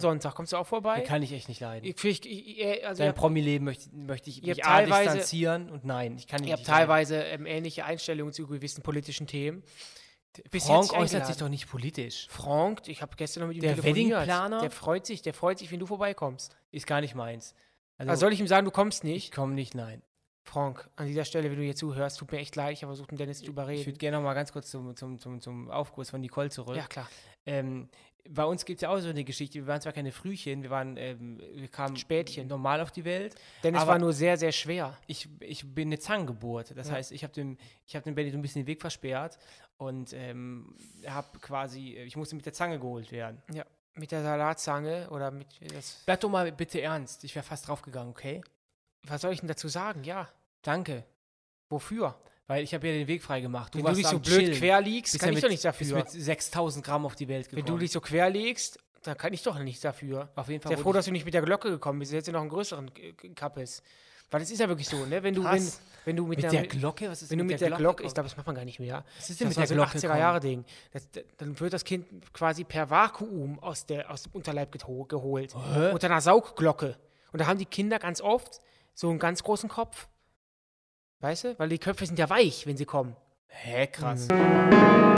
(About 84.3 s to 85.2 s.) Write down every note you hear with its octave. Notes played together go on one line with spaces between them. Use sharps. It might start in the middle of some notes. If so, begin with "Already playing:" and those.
Already playing: F#3
E3
E3
G#3
G#3
A#3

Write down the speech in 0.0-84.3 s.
Sonntag. Kommst du auch vorbei? Den kann ich echt nicht leiden. ich, ich, ich, ich, also Sein ihr, Promi-Leben möchte, möchte ich mich A teilweise- distanzieren und nein, ich kann ihn ihr habt nicht leiden. teilweise ähm, ähnliche Einstellungen zu gewissen politischen Themen. Bis Frank äußert sich doch nicht politisch. Frank, ich habe gestern noch mit ihm Der. Weddingplaner? Der freut sich, der freut sich, wenn du vorbeikommst. Ist gar nicht meins. Also, Also soll ich ihm sagen, du kommst ich nicht? komme nicht, nein. Frank, an dieser Stelle, wenn du hier zuhörst, tut mir echt leid, ich habe versucht, den Dennis zu Ich überreden. würde gerne noch mal ganz kurz zum, zum, zum, zum Aufguss von Nicole zurück. Ja, klar. Ähm, bei uns gibt es ja auch so eine Geschichte. Wir waren zwar keine Frühchen, wir waren, ähm, wir kamen Spätchen. normal auf die Welt. Dennis Aber- war nur sehr, sehr schwer. Ich, ich bin eine Zangengeburt. Das Ja. heißt, ich habe dem, ich hab dem Benny so ein bisschen den Weg versperrt und ähm, habe quasi, ich musste mit der Zange geholt werden. Ja. Mit der Salatzange oder mit. Das, Bleib doch mal bitte ernst. Ich wäre fast draufgegangen, okay? Was soll ich denn dazu sagen? Ja. Danke. Wofür? Weil ich habe ja den Weg frei gemacht. wenn du dich so blöd Chillen. quer liegst, Bist kann ja ich mit, doch nichts Bist dafür. mit 6000 Gramm auf die Welt Wenn gekommen. du dich so quer legst, dann kann ich doch nichts dafür. auf jeden Fall Sehr froh, ich- dass du nicht mit der Glocke gekommen bist. Jetzt noch einen größeren Kappes. Weil es ist ja wirklich so, ne? Wenn du, wenn, wenn du mit, mit einer, der Glocke? Was ist Wenn du mit der, Glocke, ich kommst? glaube, das macht man gar nicht mehr. Was ist denn das mit der Glocke so ein 80er-Jahre-Ding. Das- das- Dann wird das Kind quasi per Vakuum aus, der, aus dem Unterleib geho- geholt. Hä? Unter einer Saugglocke. Und da haben die Kinder ganz oft so einen ganz großen Kopf. Weißt du? Weil die Köpfe sind ja weich, wenn sie kommen. Hä, krass.